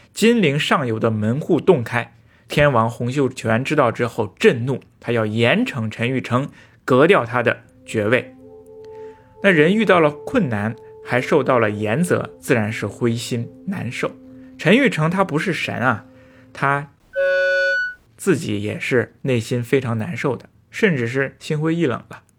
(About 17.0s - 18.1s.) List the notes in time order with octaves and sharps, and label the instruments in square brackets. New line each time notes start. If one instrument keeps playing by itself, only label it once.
[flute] C#5 [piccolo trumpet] F#6